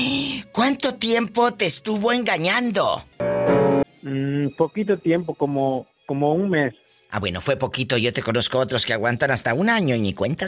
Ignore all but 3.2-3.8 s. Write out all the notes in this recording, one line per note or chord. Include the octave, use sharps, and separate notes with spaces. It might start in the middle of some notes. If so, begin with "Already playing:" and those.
Already playing: C#2 B2 F#3 D4
C#3 F#3 A3 C#4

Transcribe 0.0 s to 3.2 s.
¿Cuánto tiempo te estuvo engañando?